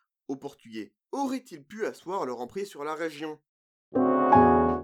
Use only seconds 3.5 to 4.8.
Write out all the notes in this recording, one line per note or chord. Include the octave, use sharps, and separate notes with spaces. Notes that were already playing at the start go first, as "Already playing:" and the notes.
D2 C#3 C4 F#4
E2 G#5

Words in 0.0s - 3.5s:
aux Portugais, auraient-ils pu asseoir leur emprise sur la région?